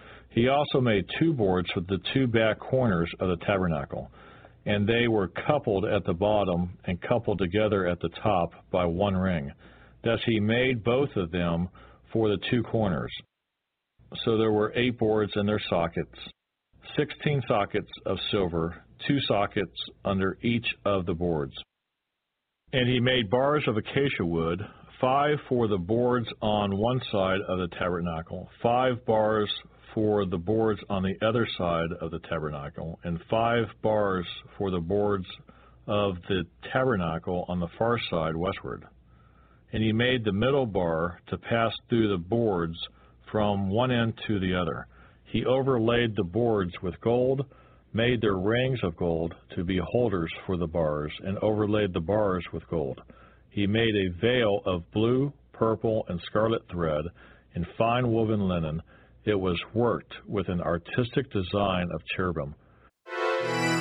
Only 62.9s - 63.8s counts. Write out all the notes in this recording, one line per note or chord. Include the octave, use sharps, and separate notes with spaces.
F4 F#4 A4 B4 C5 E5
B2 E3 B5 B6 D7 E7